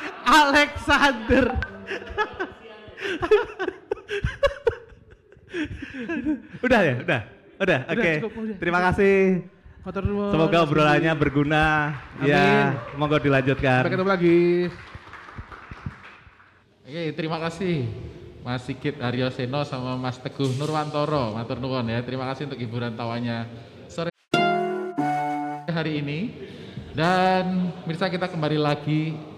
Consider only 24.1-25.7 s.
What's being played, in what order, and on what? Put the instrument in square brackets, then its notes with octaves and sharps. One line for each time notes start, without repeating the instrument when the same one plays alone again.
[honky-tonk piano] E3 G#3 [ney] F#4 [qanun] F5
[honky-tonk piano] D3 D4 [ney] F#5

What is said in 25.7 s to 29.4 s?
hari ini. Dan mirsa kita kembali lagi